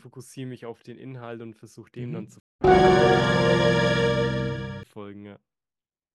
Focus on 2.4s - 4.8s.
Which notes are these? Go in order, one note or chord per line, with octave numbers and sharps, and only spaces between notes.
G1 C2 F3 F#4 A#4 D5 F#5 G#6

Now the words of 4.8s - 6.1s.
folgen, ja.